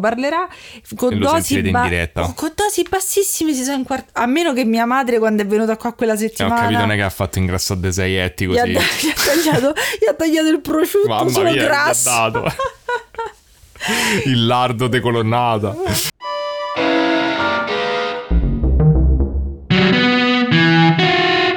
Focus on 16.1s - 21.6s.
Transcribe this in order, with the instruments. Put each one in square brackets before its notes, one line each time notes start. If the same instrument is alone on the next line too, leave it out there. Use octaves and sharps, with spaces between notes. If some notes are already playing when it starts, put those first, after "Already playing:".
[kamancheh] D5 B5
[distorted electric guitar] C3 G#3 [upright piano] C#4 B4 [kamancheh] E4 F5
[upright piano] F#1 A#5 F6 [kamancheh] D5
[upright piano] G#3 [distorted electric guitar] D#4 G4 [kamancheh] B4 F5
[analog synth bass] A#1
F#1
C2
D#3
C2
C#2
[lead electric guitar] F#3 G3
B3
E3
F4 F#4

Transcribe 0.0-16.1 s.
parlerà, con dosi, in diretta. con dosi bassissime si sono inquart- A meno che mia madre quando è venuta qua quella E ho settimana... capito non è che ha fatto ingrassare dei seietti gli ha, così. gli ha tagliato, gli ha tagliato il prosciutto Mamma solo mia, grasso. Il lardo decolonnato.